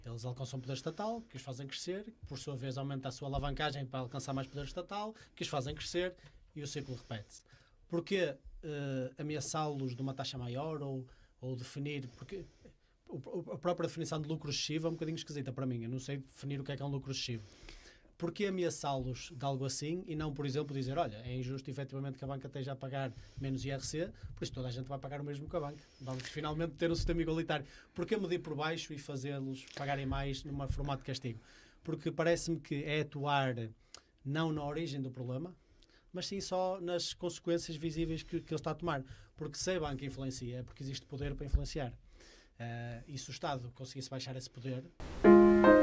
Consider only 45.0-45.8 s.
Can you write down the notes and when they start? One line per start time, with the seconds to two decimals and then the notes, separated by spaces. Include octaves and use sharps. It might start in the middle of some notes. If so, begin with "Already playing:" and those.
45.24 G#3 F4
45.64 D#4 C5